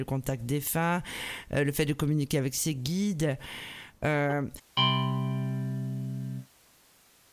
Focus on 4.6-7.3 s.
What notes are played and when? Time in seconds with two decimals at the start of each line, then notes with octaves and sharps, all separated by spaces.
4.77 C3 G3 G5 B5 C6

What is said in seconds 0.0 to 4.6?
contact défunt, euh, le fait de communiquer avec ses guides. Euh,